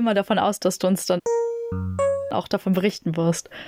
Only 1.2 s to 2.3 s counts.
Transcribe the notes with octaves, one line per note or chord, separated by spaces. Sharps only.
A#4
F#2
C#5